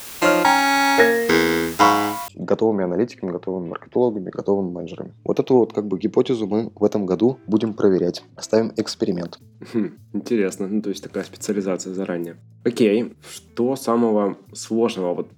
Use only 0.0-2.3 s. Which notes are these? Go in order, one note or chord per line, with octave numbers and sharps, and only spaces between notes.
F3 D#4 C#5 F6
C#4 G5 A#5
A#3 G#6 A#6
E2
G#2 F5 B5 C#6